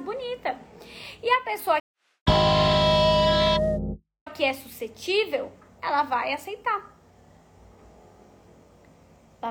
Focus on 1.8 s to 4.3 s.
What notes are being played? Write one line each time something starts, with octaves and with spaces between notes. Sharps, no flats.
G#1 F2 E4 F4 D#5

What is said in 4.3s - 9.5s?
que é suscetível, ela vai aceitar. Ela